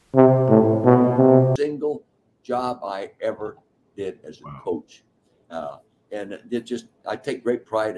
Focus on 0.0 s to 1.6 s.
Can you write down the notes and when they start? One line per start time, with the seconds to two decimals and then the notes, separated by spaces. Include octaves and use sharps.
0.15 C3
0.49 A2
0.84 B2
1.18 C3